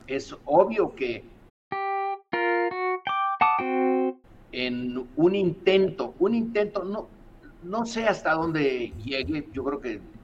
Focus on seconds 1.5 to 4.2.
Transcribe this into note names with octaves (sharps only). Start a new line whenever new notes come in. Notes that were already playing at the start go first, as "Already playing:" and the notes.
G4
F4 A#4
F#4
G5 D6
F#5 A5 D6 D#6
C4 F#4 G5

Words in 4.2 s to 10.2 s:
en un intento, un intento, no, no sé hasta dónde llegue, yo creo que